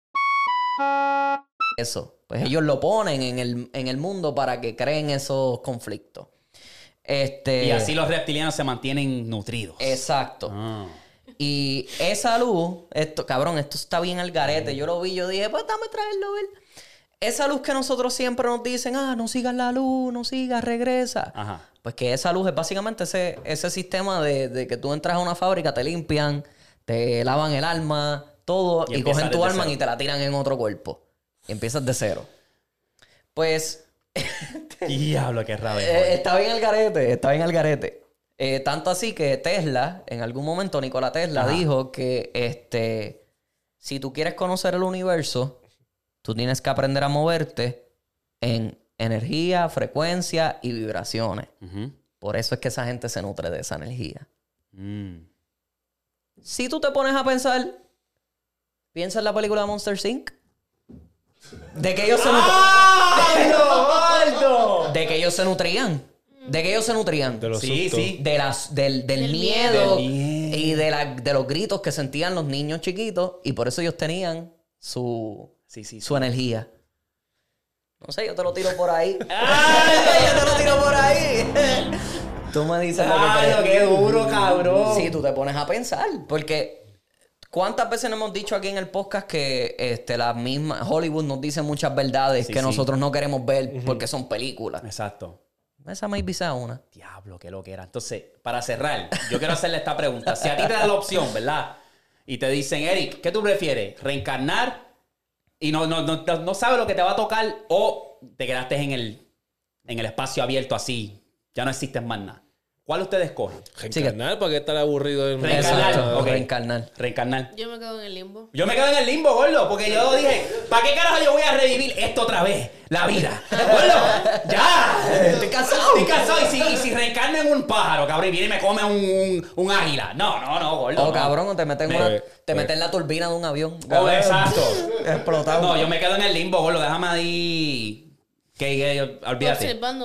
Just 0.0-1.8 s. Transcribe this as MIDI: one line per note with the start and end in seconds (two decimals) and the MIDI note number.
0.15 0.46 85
0.48 0.77 83
0.78 1.35 61
1.61 1.71 88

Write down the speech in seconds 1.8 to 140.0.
eso. Pues ellos lo ponen en el, en el mundo para que creen esos conflictos. Este, Y así los reptilianos se mantienen nutridos. Exacto. Ah. Y esa luz, esto, cabrón, esto está bien al garete. Yo lo vi, yo dije, pues dame traerlo, ver. Esa luz que nosotros siempre nos dicen, ah, no sigas la luz, no sigas, regresa. Ajá. Pues que esa luz es básicamente ese, ese sistema de, de que tú entras a una fábrica, te limpian, te lavan el alma, todo, Y cogen tu alma y te la tiran en otro cuerpo. Empiezas de cero. Pues Diablo, qué rabia. eh, está bien el garete, está bien el garete. Eh, tanto así que Tesla, en algún momento Nikola Tesla Ajá. dijo que este, si tú quieres conocer el universo, tú tienes que aprender a moverte en energía, frecuencia y vibraciones. Por eso es que esa gente se nutre de esa energía. Mm. Si tú te pones a pensar, piensa en la película Monster Inc. De que ellos se nutrían. De que ellos se nutrían. De que ellos se nutrían. De los Sí, sustos. sí. de las, del, del Del miedo, y de, la- de los gritos que sentían los niños chiquitos y por eso ellos tenían su, Sí, sí, su energía. No sé, yo te lo tiro por ahí. yo te lo tiro por ahí. Tú me dices lo que Ay, qué duro, cabrón. Sí, tú te pones a pensar. Porque ¿cuántas veces nos hemos dicho aquí en el podcast que este, la misma Hollywood nos dice muchas verdades Sí, que sí. nosotros no queremos ver porque son películas? Exacto. Esa maybe sea una. Diablo, qué lo que era. Entonces, para cerrar, yo quiero hacerle esta pregunta. Si a ti te dan la opción, ¿verdad? Y te dicen, Eric, ¿qué tú prefieres? ¿Reencarnar y no, no, no, no sabes lo que te va a tocar o te quedaste en el, en el espacio abierto así? Ya no existes más nada. ¿Cuál usted escoge? Reencarnar, ¿para qué estar aburrido en Reencarnar. Ok. reencarnar. Reencarnar. Yo me quedo en el limbo. Yo me quedo en el limbo, gordo, porque yo dije, ¿para qué carajo yo voy a revivir esto otra vez? La vida. Gordo, ya. Estoy cansado. Estoy cansado. Y si, y si reencarno en un pájaro, cabrón, y viene y me come un, un, un águila. No, no, no, gordo. Oh, no. cabrón, o te meten, Me- una- te meten en la turbina de un avión. Oh, exacto. Explotado. No, yo me quedo en el limbo, gordo. Déjame ahí. Que, que olvídate. Observando,